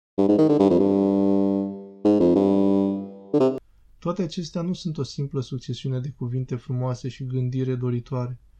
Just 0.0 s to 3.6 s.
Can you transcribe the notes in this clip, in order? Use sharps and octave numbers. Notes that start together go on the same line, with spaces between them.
G2
G#2
D#3
D3
G2
F2
G2
G#2
F2
G2
D3
C3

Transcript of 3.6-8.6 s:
Toate acestea nu sunt o simplă succesiune de cuvinte frumoase și gândire doritoare,